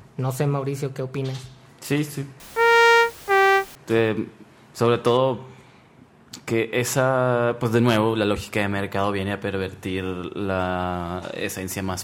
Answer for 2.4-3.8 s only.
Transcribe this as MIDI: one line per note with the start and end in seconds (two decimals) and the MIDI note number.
2.58 3.06 70
3.29 3.59 67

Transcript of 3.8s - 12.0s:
Eh, sobre todo que esa, pues de nuevo, la lógica de mercado viene a pervertir la esencia más